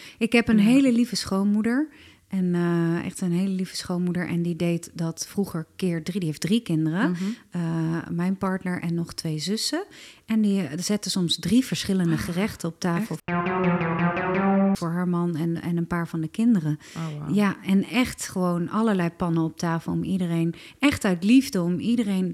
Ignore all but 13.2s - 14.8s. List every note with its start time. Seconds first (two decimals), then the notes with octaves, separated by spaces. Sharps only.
13.28 F3
13.46 F#3
13.64 F3
13.81 E3
13.99 F3
14.16 F#3
14.34 G3